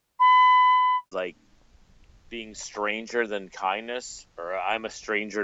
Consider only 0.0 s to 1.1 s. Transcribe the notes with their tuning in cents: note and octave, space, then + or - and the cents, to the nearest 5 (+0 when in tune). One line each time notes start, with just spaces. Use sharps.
B5 +30